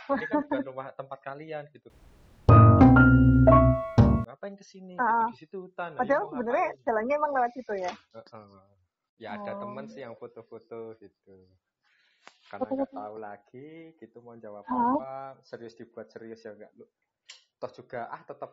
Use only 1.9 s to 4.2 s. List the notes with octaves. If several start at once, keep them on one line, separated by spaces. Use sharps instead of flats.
F#1 A2 D#6
C2 B2 C4 G5
F6
E5 C#6
C#2 G2 A#2